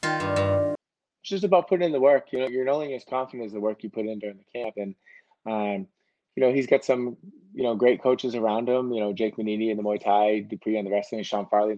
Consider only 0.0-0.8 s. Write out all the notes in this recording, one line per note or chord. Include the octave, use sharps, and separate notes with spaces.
D#3 F4
G2
G2